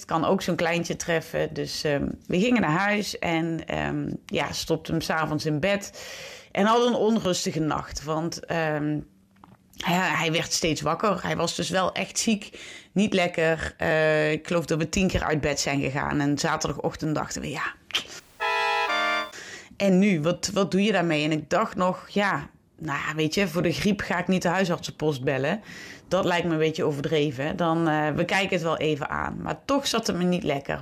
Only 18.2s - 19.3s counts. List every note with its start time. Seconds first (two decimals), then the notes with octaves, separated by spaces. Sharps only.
18.41 G#4 A#4 E5 G#5 A5 B5
18.88 A3 D#4 D5 F5 C6 D6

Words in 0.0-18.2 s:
Het kan ook zo'n kleintje treffen. Dus um, we gingen naar huis en um, ja, stopten hem s'avonds in bed. En hadden een onrustige nacht. Want um, hij werd steeds wakker. Hij was dus wel echt ziek. Niet lekker. Uh, ik geloof dat we tien keer uit bed zijn gegaan. En zaterdagochtend dachten we, ja...